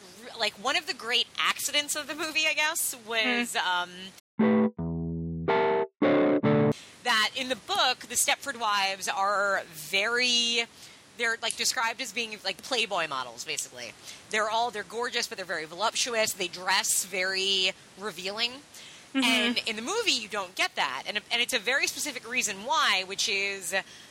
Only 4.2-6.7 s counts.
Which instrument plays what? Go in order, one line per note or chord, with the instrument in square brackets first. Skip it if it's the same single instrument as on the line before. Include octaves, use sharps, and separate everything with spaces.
[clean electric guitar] A3 G4 A4 B4
E2
G4 A#4 E5 A5
D4 F#4 A4 C5 C#5 D#5
B1 A2 D3 A3 A4 D5